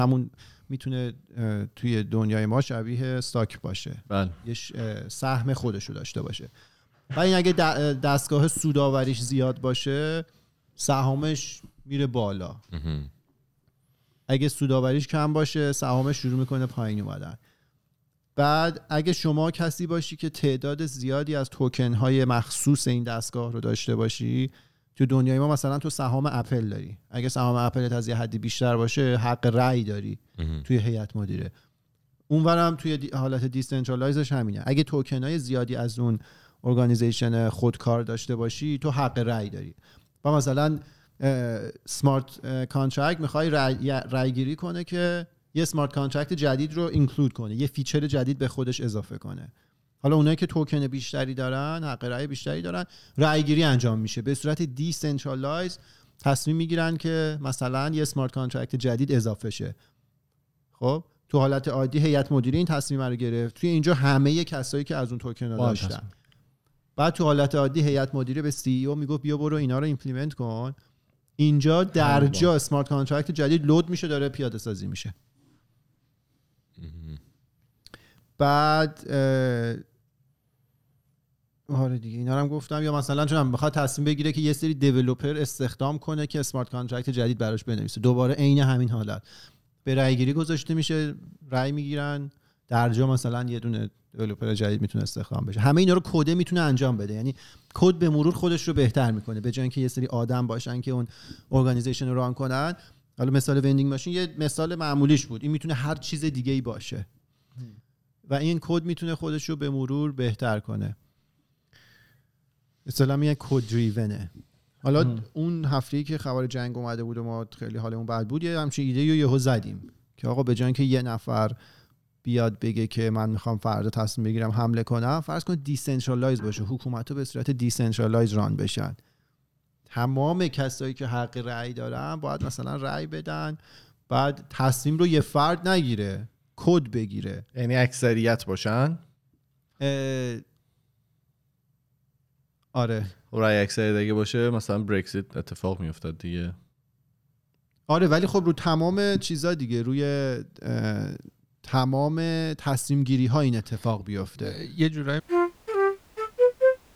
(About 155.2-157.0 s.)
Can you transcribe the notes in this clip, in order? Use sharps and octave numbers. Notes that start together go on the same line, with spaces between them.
F4
A4
G4
A4
B4
C5